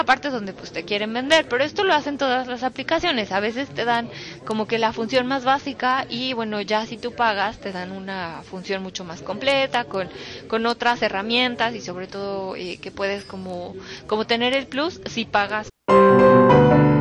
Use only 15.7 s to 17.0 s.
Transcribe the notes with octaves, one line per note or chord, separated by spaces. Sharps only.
G3 C5 C6
B2
C5 C6
B2
D2 B4 B5
D3